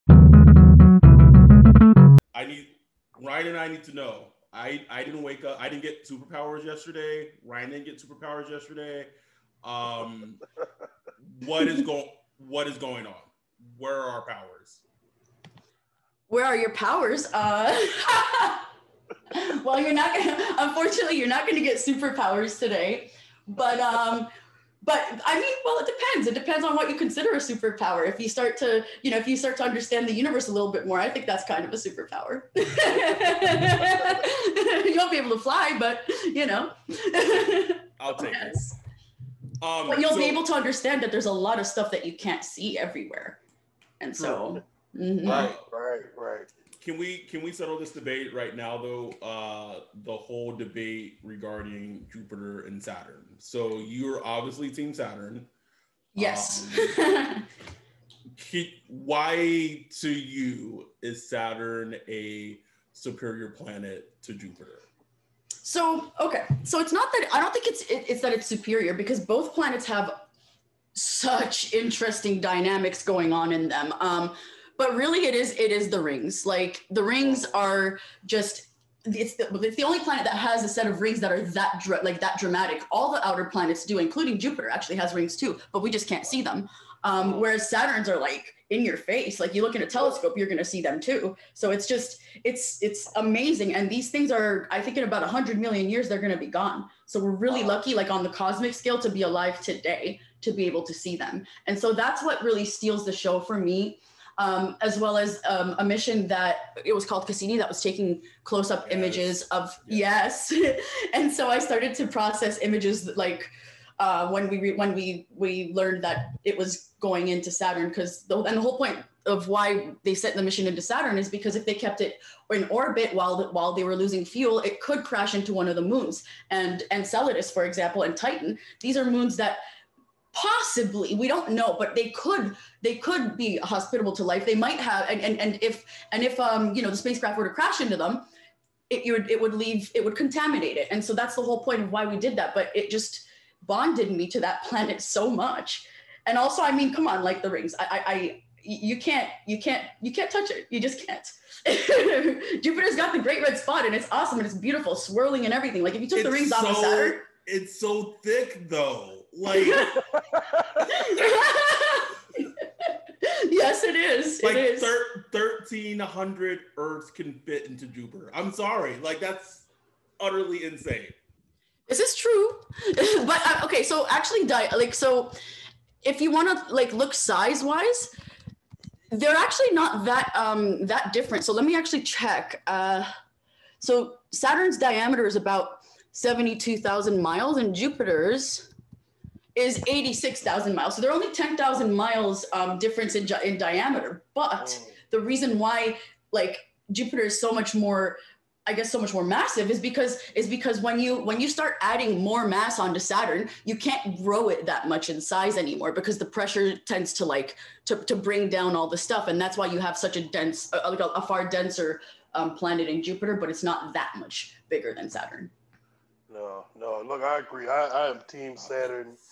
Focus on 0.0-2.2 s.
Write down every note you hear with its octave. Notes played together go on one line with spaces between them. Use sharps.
D#2 C#3 F#3
G#3
G#3
F#3
F#3
C#2 B2 E3
E3
F#3
G#3
A3
G#3
A3
C#3 F#3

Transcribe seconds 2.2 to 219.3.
I need Ryan and I need to know. I I didn't wake up. I didn't get superpowers yesterday. Ryan didn't get superpowers yesterday. Um, what is going What is going on? Where are our powers? Where are your powers? Uh, well, you're not gonna. Unfortunately, you're not gonna get superpowers today. But um, but I mean, well, it depends. It depends on what you consider a superpower. If you start to, you know, if you start to understand the universe a little bit more, I think that's kind of a superpower. you won't be able to fly, but you know. I'll take yes. it. Um, but you'll so, be able to understand that there's a lot of stuff that you can't see everywhere, and so. Mm-hmm. Right, right, right can we can we settle this debate right now though? Uh, the whole debate regarding Jupiter and Saturn. So you're obviously Team Saturn. Yes. Um, why to you is Saturn a superior planet to Jupiter? So okay, so it's not that I don't think it's it, it's that it's superior because both planets have such interesting dynamics going on in them. Um, but really it is it is the rings like the rings are just it's the, it's the only planet that has a set of rings that are that like that dramatic all the outer planets do including jupiter actually has rings too but we just can't see them Um. Whereas Saturns are like in your face. Like you look in a telescope, you're going to see them too. So it's just it's it's amazing. And these things are, I think, in about hundred million years, they're going to be gone. So we're really lucky, like on the cosmic scale, to be alive today to be able to see them. And so that's what really steals the show for me. Um, as well as um, a mission that it was called Cassini that was taking close up yes. images of yes. yes. and so I started to process images like uh, when we re- when we we learned that it was going into Saturn because and the whole point of why they sent the mission into Saturn is because if they kept it in orbit while the, while they were losing fuel, it could crash into one of the moons. And Enceladus, for example, and Titan, these are moons that possibly we don't know, but they could they could be hospitable to life. They might have, and and, and if and if um you know the spacecraft were to crash into them, it you would, it would leave it would contaminate it. And so that's the whole point of why we did that. But it just bonded me to that planet so much. And also, I mean, come on, like the rings. I, I, I you can't, you can't, you can't touch it. You just can't. Jupiter's got the great red spot, and it's awesome and it's beautiful, swirling and everything. Like if you took it's the rings so, off of Saturn, it's so thick though. Like, yes, it is. Like it is. Thir- thirteen hundred Earths can fit into Jupiter. I'm sorry, like that's utterly insane. Is This is true, but uh, okay. So actually, di- like so, if you want to like look size wise, they're actually not that um that different. So let me actually check. Uh, so Saturn's diameter is about seventy two thousand miles, and Jupiter's is 86,000 miles. So they're only 10,000 miles um, difference in, in diameter. But oh. the reason why like Jupiter is so much more I guess so much more massive is because is because when you when you start adding more mass onto Saturn, you can't grow it that much in size anymore because the pressure tends to like to, to bring down all the stuff, and that's why you have such a dense, uh, like a, a, far denser um, planet in Jupiter, but it's not that much bigger than Saturn. No, no. Look, I agree. I, I am Team Saturn.